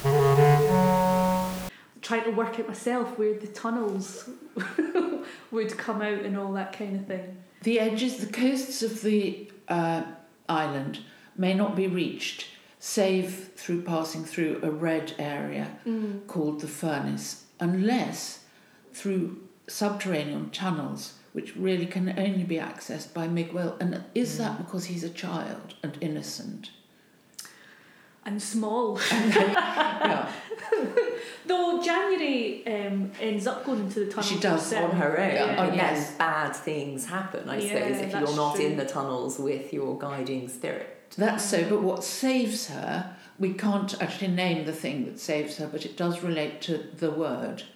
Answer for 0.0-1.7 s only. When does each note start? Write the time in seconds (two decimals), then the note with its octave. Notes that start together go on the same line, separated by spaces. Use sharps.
0.04 C#3
0.12 D3
0.19 C#3
0.35 D3
0.67 F#3